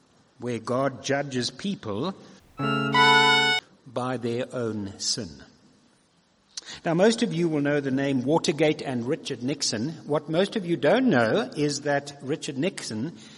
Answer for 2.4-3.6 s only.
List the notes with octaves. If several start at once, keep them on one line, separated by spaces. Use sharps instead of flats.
C#3 A3 E6 F6
A4 F#5 B5 F#6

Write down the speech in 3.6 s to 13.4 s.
by their own sin. Now most of you will know the name Watergate and Richard Nixon. What most of you don't know is that Richard Nixon